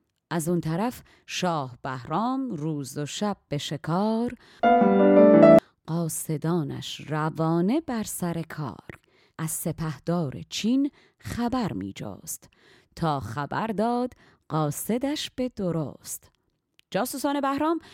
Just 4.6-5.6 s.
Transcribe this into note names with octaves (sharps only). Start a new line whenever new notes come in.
B3 F5
G3
D4
A3 D5
E3
E5